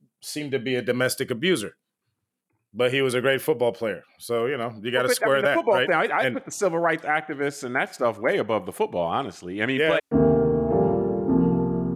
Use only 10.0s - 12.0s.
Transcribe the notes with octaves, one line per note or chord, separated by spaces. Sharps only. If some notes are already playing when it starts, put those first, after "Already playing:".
D2 C3 D#3 A#3
A#2 G3 A#3 F4 A4
C2 C3 F3 A#3